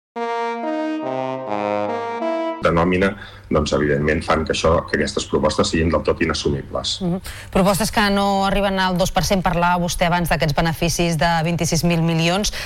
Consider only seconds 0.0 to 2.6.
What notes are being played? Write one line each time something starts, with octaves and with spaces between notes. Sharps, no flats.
A#3
D#4
C3
G#2
A#3
E4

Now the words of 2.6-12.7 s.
de nòmina, doncs evidentment fan que, això, que aquestes propostes siguin del tot inassumibles. Mm -hmm. Propostes que no arriben al 2%, parlava vostè abans d'aquests beneficis de 26.000 milions.